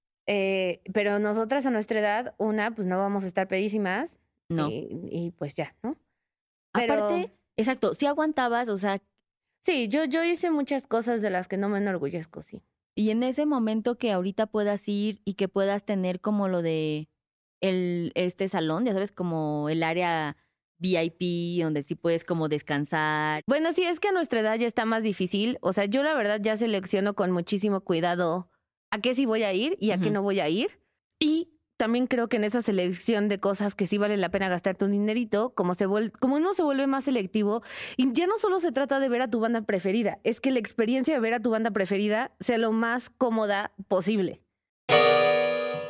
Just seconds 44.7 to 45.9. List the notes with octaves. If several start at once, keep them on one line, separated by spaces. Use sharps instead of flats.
B3 G#4 A#4 C#5 D5 F#5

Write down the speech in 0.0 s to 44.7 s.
Eh, pero nosotras a nuestra edad, una, pues no vamos a estar pedísimas. No. Y, y, pues ya, ¿no? Pero- Aparte, exacto, si aguantabas, o sea, Sí, yo, yo hice muchas cosas de las que no me enorgullezco, sí. y en ese momento que ahorita puedas ir y que puedas tener como lo de el este salón, ya sabes, como el área VIP donde sí puedes como descansar. Bueno, sí, es que a nuestra edad ya está más difícil. O sea, yo la verdad ya selecciono con muchísimo cuidado a qué sí voy a ir y a qué no voy a ir. Y también creo que en esa selección de cosas que sí vale la pena gastarte un dinerito, como, se vuel- como uno se vuelve más selectivo, y ya no solo se trata de ver a tu banda preferida, es que la experiencia de ver a tu banda preferida sea lo más cómoda posible.